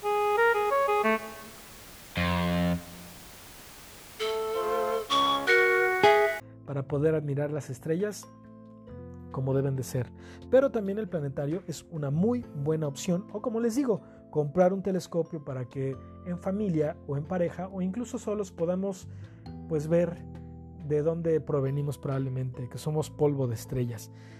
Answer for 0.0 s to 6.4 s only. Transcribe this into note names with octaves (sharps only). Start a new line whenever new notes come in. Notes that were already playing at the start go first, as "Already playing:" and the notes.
G#4
A#4
G#4
C#5
G#4
A3
F2
A3 A4
A3 F4 C5
C#2 C#4 C#6
F#4 A#4 F#6 A#6 C#7
G#4 E5